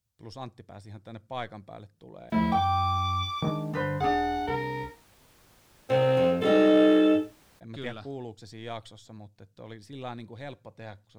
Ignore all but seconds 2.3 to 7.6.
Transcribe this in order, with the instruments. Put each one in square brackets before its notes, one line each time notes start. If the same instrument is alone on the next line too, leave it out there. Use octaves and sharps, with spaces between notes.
[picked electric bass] D#2 F3 A3 [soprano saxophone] E4
[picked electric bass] F#2 [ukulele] G5 [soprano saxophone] D6
[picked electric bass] D#3 G#3 D4
[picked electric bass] G2 D3 [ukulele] D4 B4 C5
[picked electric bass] E1 [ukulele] D4 G#4 [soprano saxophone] F#5
[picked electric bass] C2 [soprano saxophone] A#4
[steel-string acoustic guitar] C3 [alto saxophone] C4
[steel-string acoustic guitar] F2
[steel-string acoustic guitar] G#2 G3 D#4 [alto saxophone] A4